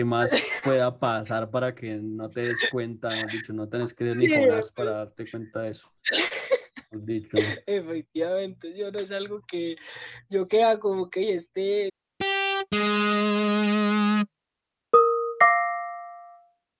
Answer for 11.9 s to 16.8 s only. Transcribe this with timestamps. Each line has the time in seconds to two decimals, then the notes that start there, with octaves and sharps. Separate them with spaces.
12.21 G4
12.73 G#3
14.93 A#4 D#6
15.41 F5 D6 E6 A#6 C7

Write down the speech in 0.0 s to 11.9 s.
más pueda pasar para que no te des cuenta, no dicho, no tenés que ni Jonás para darte cuenta de eso. Dicho. Efectivamente, yo no es algo que yo queda como que este,